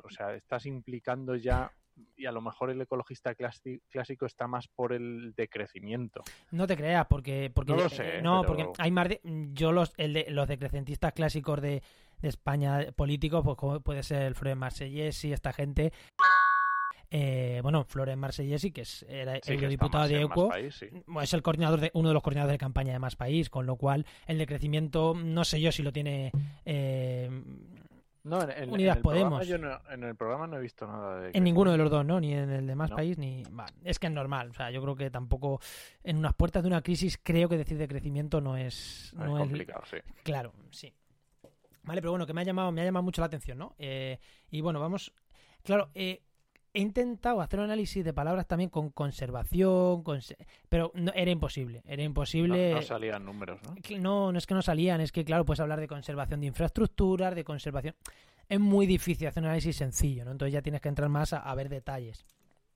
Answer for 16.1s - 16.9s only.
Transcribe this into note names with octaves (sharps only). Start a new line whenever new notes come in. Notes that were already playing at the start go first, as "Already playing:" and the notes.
C#6 D6 F#6 G#6